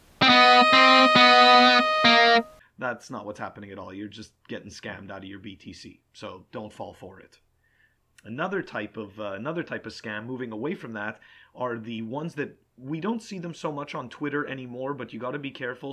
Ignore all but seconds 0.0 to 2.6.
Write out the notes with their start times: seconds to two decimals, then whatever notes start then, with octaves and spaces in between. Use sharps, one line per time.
0.22 C4
0.29 B3 D#5
0.73 C4
1.16 B3
2.05 A#3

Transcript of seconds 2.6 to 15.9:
That's not what's happening at all. You're just getting scammed out of your BTC. So don't fall for it. Another type of uh, another type of scam, moving away from that, are the ones that we don't see them so much on Twitter anymore. But you got to be careful.